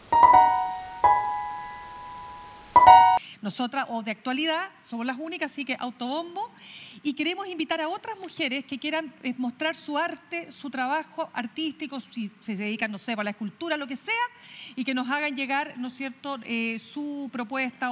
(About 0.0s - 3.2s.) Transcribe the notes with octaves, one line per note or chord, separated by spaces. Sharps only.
A#5
B5
F#5 A#5
G#5 B5
B5
F#5 A#5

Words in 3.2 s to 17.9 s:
Nosotras, o de actualidad, somos las únicas, así que autobombo. Y queremos invitar a otras mujeres que quieran eh, mostrar su arte, su trabajo artístico, si se dedican, no sé, para la escultura, lo que sea, y que nos hagan llegar, ¿no es cierto?, eh, su propuesta.